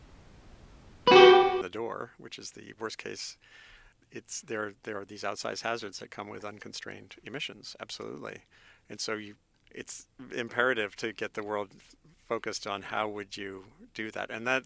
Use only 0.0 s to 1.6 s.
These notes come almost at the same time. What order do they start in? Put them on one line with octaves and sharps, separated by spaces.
B4 F#4 G4